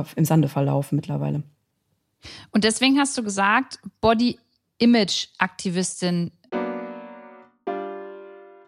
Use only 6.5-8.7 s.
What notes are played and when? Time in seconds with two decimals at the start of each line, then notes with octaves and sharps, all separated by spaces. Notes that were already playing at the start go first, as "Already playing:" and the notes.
6.52 F#3 A#3 B3 D4
7.67 G3 D4 F4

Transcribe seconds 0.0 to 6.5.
im Sande verlaufen mittlerweile. Und deswegen hast du gesagt, Body Image Aktivistin